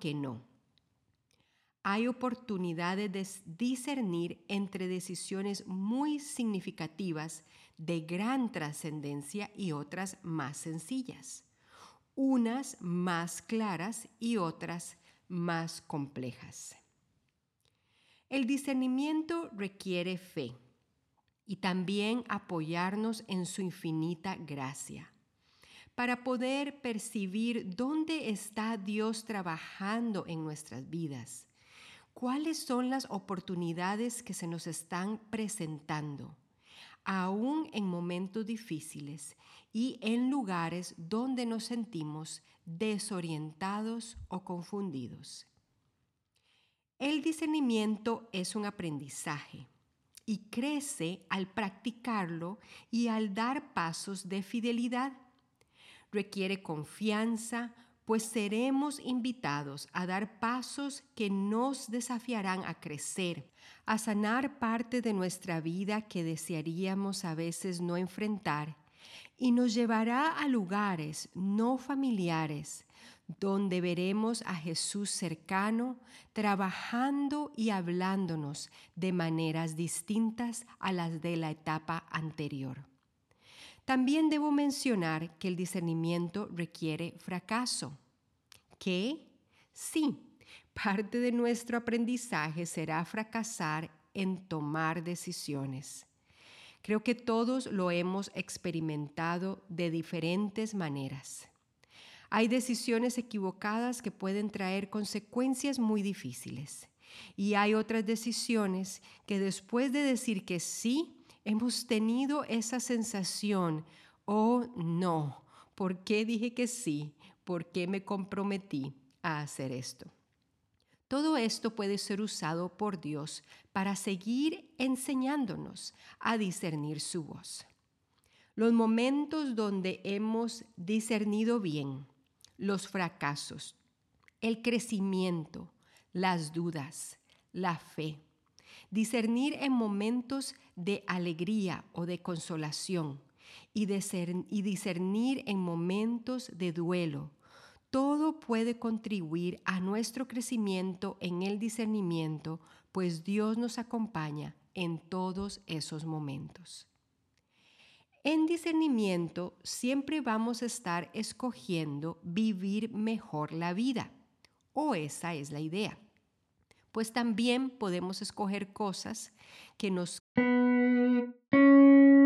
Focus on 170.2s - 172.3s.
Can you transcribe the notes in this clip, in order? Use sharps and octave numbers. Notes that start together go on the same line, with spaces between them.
B3
C#4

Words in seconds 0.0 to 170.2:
que no hay oportunidades de discernir entre decisiones muy significativas de gran trascendencia y otras más sencillas, unas más claras y otras más complejas. El discernimiento requiere fe y también apoyarnos en su infinita gracia para poder percibir dónde está Dios trabajando en nuestras vidas ¿Cuáles son las oportunidades que se nos están presentando? aún en momentos difíciles y en lugares donde nos sentimos desorientados o confundidos. El discernimiento es un aprendizaje y crece al practicarlo y al dar pasos de fidelidad. Requiere confianza, pues seremos invitados a dar pasos que nos desafiarán a crecer, a sanar parte de nuestra vida que desearíamos a veces no enfrentar y nos llevará a lugares no familiares donde veremos a Jesús cercano, trabajando y hablándonos de maneras distintas a las de la etapa anterior. También debo mencionar que el discernimiento requiere fracaso, que sí, parte de nuestro aprendizaje será fracasar en tomar decisiones. Creo que todos lo hemos experimentado de diferentes maneras. Hay decisiones equivocadas que pueden traer consecuencias muy difíciles. Y hay otras decisiones que después de decir que sí, hemos tenido esa sensación, oh no, ¿por qué dije que sí? ¿Por qué me comprometí a hacer esto? Todo esto puede ser usado por Dios para seguir enseñándonos a discernir su voz. Los momentos donde hemos discernido bien, los fracasos, el crecimiento, las dudas, la fe, discernir en momentos de alegría o de consolación y, discernir en momentos de duelo. Todo puede contribuir a nuestro crecimiento en el discernimiento, pues Dios nos acompaña en todos esos momentos. En discernimiento siempre vamos a estar escogiendo vivir mejor la vida, o esa es la idea pues también podemos escoger cosas que nos